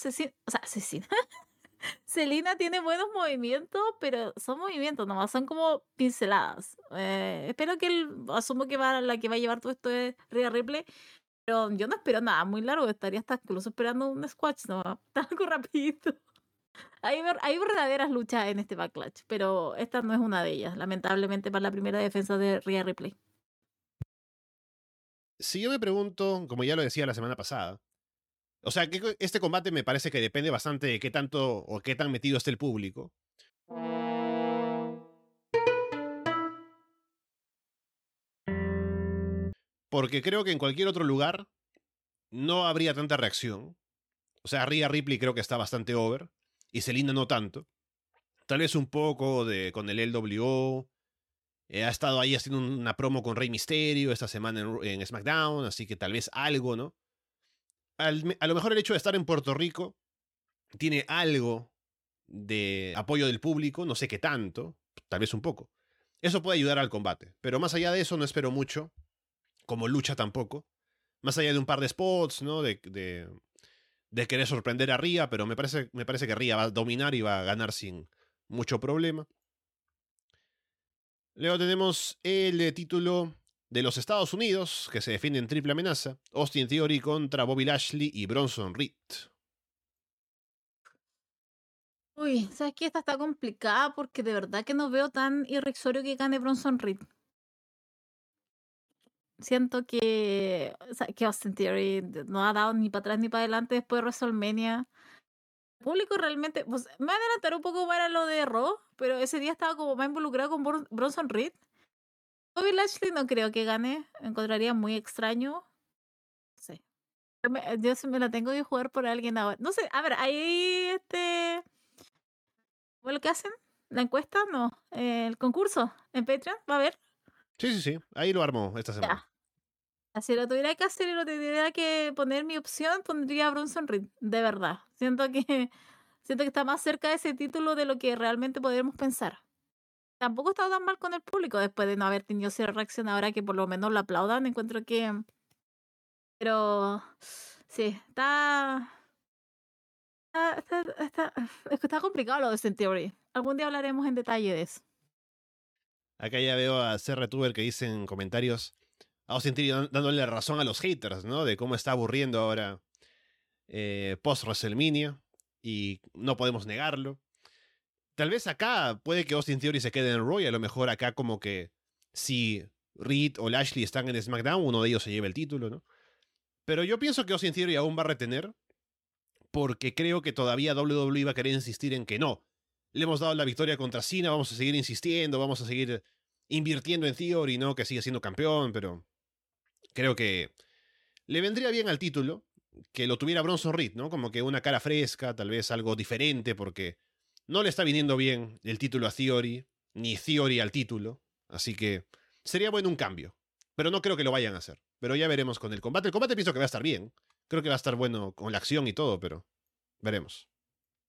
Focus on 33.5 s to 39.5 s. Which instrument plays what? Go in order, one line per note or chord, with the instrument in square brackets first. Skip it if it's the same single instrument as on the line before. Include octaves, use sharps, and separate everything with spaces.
[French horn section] E3 A#3
[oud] A#4
B4
D4
E4
[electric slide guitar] F2 G3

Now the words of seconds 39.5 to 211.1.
Porque creo que en cualquier otro lugar no habría tanta reacción. O sea, Rhea Ripley creo que está bastante over. Y Selina no tanto. Tal vez un poco de, con el LWO. Eh, ha estado ahí haciendo una promo con Rey Mysterio esta semana en, SmackDown. Así que tal vez algo, ¿no? a lo mejor el hecho de estar en Puerto Rico tiene algo de apoyo del público, no sé qué tanto, tal vez un poco. Eso puede ayudar al combate, pero más allá de eso no espero mucho, como lucha tampoco. Más allá de un par de spots, ¿no? De, de, querer sorprender a Ria, pero me parece, me parece que Ria va a dominar y va a ganar sin mucho problema. Luego tenemos el título de los Estados Unidos, que se defiende en triple amenaza. Austin Theory contra Bobby Lashley y Bronson Reed. Uy, ¿sabes qué? Esta está complicada porque de verdad que no veo tan irrisorio que gane Bronson Reed. Siento que, que Austin Theory no ha dado ni para atrás ni para adelante después de WrestleMania. El público realmente, pues me va a adelantar un poco para lo de Raw, pero ese día estaba como más involucrado con Bronson Reed. Bobby Lashley no creo que gane, encontraría muy extraño. No. Yo, me, me la tengo que jugar por alguien ahora. No sé, a ver, ahí este ¿O lo que hacen? ¿La encuesta? No. ¿El concurso? ¿En Patreon? ¿Va a haber? Sí, sí, sí. Ahí lo armo esta semana. Ya. Así lo tuviera que hacer y lo tuviera que poner mi opción, pondría a Bronson Reed. De verdad. Siento que, siento que está más cerca de ese título de lo que realmente podríamos pensar. Tampoco he estado tan mal con el público después de no haber tenido cierta reacción. Ahora que por lo menos lo aplaudan, encuentro que. Pero. Sí, está. Está, complicado lo de Austin Theory. Algún día hablaremos en detalle de eso. Acá ya veo a CRTuber que dice en comentarios a Austin Theory dándole razón a los haters, ¿no? De cómo está aburriendo ahora eh, post WrestleMania y no podemos negarlo. Tal vez acá puede que Austin Theory se quede en Raw y a lo mejor acá como que si Reed o Lashley están en SmackDown, uno de ellos se lleva el título, ¿no? Pero yo pienso que Austin Theory aún va a retener porque creo que todavía WWE va a querer insistir en que no. Le hemos dado la victoria contra Cena, vamos a seguir insistiendo, vamos a seguir invirtiendo en Theory, ¿no? Que sigue siendo campeón, pero creo que le vendría bien al título que lo tuviera Bronson Reed, ¿no? Como que una cara fresca, tal vez algo diferente, porque no le está viniendo bien el título a Theory, ni Theory al título, así que sería bueno un cambio, pero no creo que lo vayan a hacer. Pero ya veremos con el combate. El combate pienso que va a estar bien, creo que va a estar bueno con la acción y todo, pero veremos.